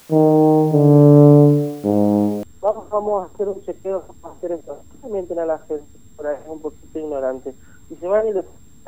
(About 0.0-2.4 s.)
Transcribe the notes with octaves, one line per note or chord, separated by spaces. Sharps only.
D#3
D3
G#2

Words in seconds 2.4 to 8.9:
vamos, vamos a hacer un chequeo, vamos a hacer esto. ¿Por qué mienten a la gente? Por ahí es un poquito ignorante. Y se van y les,